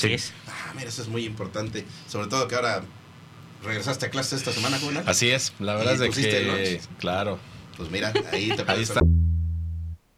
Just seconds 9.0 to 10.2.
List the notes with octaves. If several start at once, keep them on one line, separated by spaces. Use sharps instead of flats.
E2